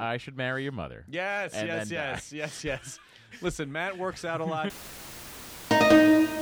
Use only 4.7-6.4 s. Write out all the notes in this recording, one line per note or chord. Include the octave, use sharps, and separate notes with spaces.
D#4
D#5
D#4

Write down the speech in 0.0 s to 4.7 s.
I should marry your mother. Yes, and yes, die. yes, yes, yes. Listen, Matt works out a lot.